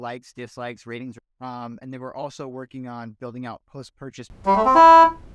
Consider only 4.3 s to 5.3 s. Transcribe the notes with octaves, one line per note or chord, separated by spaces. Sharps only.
G3
A3
C4
E4